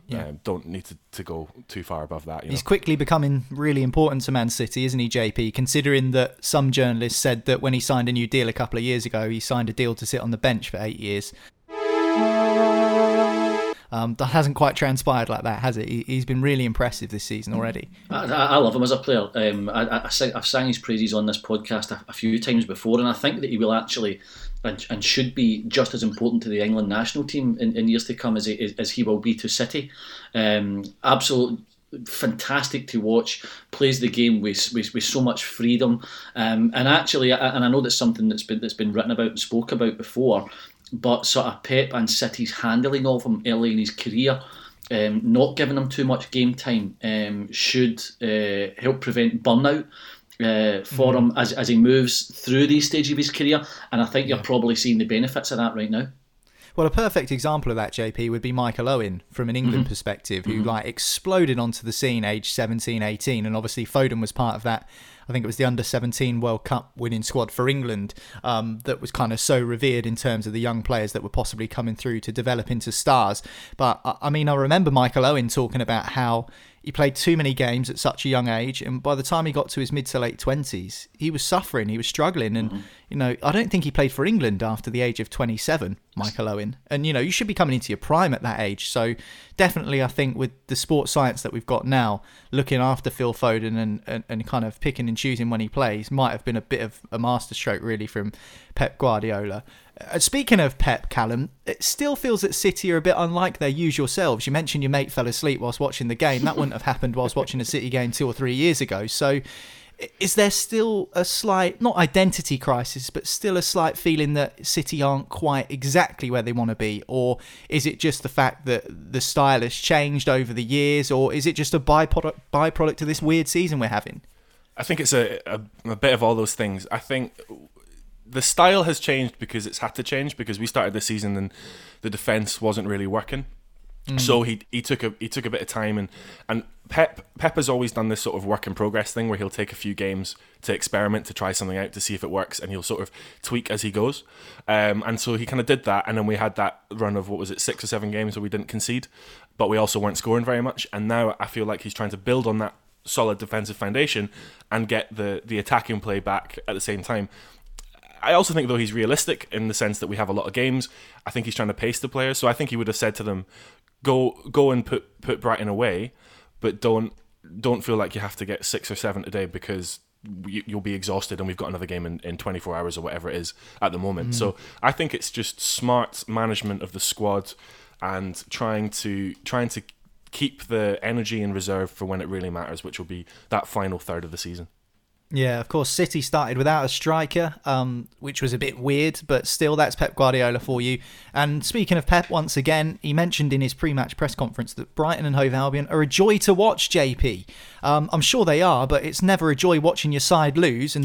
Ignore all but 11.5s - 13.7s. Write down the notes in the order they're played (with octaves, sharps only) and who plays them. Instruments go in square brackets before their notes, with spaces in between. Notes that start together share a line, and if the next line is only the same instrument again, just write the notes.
[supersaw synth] E4 G#4 A4
[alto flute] A3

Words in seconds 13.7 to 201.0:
Um, that hasn't quite transpired like that, has it? He, has been really impressive this season already. I, I love him as a player. Um, I, I, have sang his praises on this podcast a, a few times before, and I think that he will actually and, and should be just as important to the England national team in, in years to come as he, as he will be to City. Um, absolute fantastic to watch. Plays the game with with, with so much freedom, um, and actually, and I know that's something that's been that's been written about and spoke about before. But sort of Pep and City's handling of him early in his career. Um, not giving him too much game time um, should uh, help prevent burnout uh, for him as, as he moves through these stages of his career. And I think you're probably seeing the benefits of that right now. Well, a perfect example of that, JP, would be Michael Owen from an England mm-hmm. perspective, who mm-hmm. like exploded onto the scene age 17, 18, and obviously Foden was part of that. I think it was the under 17 World Cup winning squad for England um, that was kind of so revered in terms of the young players that were possibly coming through to develop into stars. But I mean, I remember Michael Owen talking about how he played too many games at such a young age, and by the time he got to his mid to late twenties, he was suffering. He was struggling, and mm-hmm. you know, I don't think he played for England after the age of twenty-seven. Michael Owen, and you know, you should be coming into your prime at that age. So definitely, I think with the sports science that we've got now, looking after Phil Foden and, and, and kind of picking and choosing when he plays might have been a bit of a masterstroke really from Pep Guardiola. Uh, speaking of Pep, Callum, it still feels that City are a bit unlike their usual selves. You mentioned your mate fell asleep whilst watching the game. That wouldn't have happened whilst watching a City game two or three years ago. So, is there still a slight, not identity crisis, but still a slight feeling that City aren't quite exactly where they want to be? Or is it just the fact that the style has changed over the years? Or is it just a byproduct, byproduct of this weird season we're having? I think it's a, a, a bit of all those things. I think the style has changed because it's had to change because we started the season and the defense wasn't really working. Mm. So he he took a he took a bit of time and and Pep Pep has always done this sort of work in progress thing where he'll take a few games to experiment to try something out to see if it works and he'll sort of tweak as he goes. Um, and so he kind of did that and then we had that run of what was it six or seven games where we didn't concede, but we also weren't scoring very much. And now I feel like he's trying to build on that solid defensive foundation and get the the attacking play back at the same time. I also think though he's realistic in the sense that we have a lot of games. I think he's trying to pace the players, so I think he would have said to them, "Go, go and put put Brighton away, but don't don't feel like you have to get six or seven today because you'll be exhausted and we've got another game in, in 24 hours or whatever it is at the moment. Mm. So I think it's just smart management of the squad and trying to trying to keep the energy in reserve for when it really matters, which will be that final third of the season. Yeah, of course, City started without a striker, um, which was a bit weird, but still, that's Pep Guardiola for you. And speaking of Pep, once again, he mentioned in his pre match press conference that Brighton and Hove Albion are a joy to watch, JP. Um, I'm sure they are, but it's never a joy watching your side lose, and